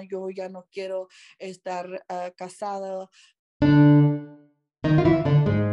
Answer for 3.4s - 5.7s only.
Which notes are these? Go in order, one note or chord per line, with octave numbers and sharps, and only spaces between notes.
D3 D4
D#3 D#4
F4
E3 E4
D3 D4
G#2 G#3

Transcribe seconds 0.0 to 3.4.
yo ya no quiero estar uh, casada